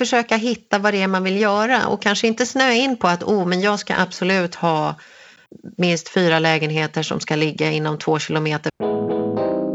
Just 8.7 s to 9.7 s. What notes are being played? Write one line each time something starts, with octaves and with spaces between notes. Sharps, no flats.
A2 E3 G#3 B3
A2 E3 G#3 B3
E3 G3 C4 D#4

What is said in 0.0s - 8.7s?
försöka hitta vad det är man vill göra och kanske inte snöa in på att oh, men jag ska absolut ha minst fyra lägenheter som ska ligga inom två kilometer